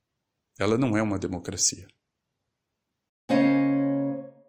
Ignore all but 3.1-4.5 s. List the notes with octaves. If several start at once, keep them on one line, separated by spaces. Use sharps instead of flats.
C#3 A#3 C#4 C5 D#5 F5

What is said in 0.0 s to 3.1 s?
Ela não é uma democracia.